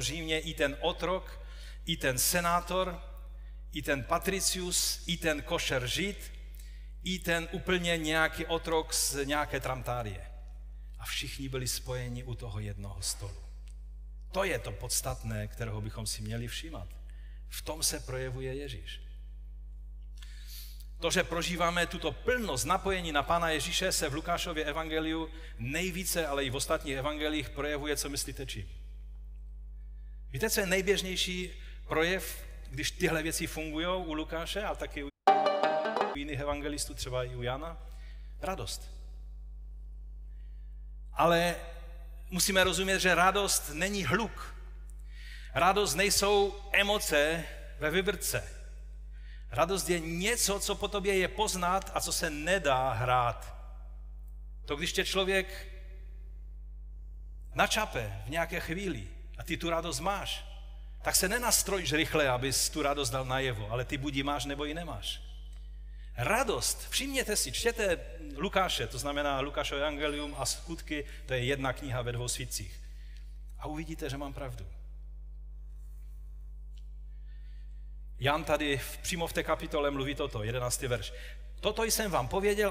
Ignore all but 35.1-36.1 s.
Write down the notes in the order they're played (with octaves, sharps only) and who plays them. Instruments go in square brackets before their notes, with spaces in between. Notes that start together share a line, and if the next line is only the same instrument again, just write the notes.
[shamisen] D3 G#3 G5
D5
D#3
A3
G#3 B4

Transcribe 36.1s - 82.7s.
jiných evangelistů, třeba i u Jana? Radost. Ale musíme rozumět, že radost není hluk. Radost nejsou emoce ve vybrce. Radost je něco, co po tobě je poznat a co se nedá hrát. To, když tě člověk načape v nějaké chvíli a ty tu radost máš, tak se nenastrojíš rychle, abys tu radost dal najevo, ale ty buď máš, nebo ji nemáš. Radost, všimněte si, čtěte Lukáše, to znamená Lukášové evangelium a skutky, to je jedna kniha ve dvou svících. A uvidíte, že mám pravdu. Jan tady přímo v té kapitole mluví toto, 11. verš. Toto jsem vám pověděl,